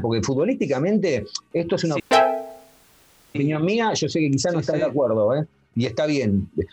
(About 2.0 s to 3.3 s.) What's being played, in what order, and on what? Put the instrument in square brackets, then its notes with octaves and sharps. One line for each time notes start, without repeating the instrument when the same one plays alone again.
[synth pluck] C4 A4 A#4 E5 G5 G#5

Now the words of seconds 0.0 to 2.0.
porque futbolísticamente, esto es una Sí.